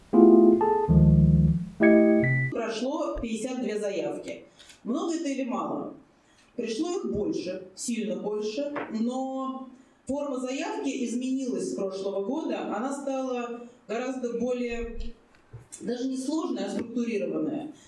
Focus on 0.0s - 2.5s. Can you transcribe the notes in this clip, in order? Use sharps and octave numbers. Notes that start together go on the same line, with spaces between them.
A3 B3 E4 F4 G4 G#4
G#4 A4 A5
D2 D#3 F3 G#3
A3 E4 G4 D#5 G#6 C#7
C3 B6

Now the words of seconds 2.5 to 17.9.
прошло 52 заявки. Много это или мало? Пришло их больше, сильно больше, но форма заявки изменилась с прошлого года. Она стала гораздо более даже не сложная, а структурированная.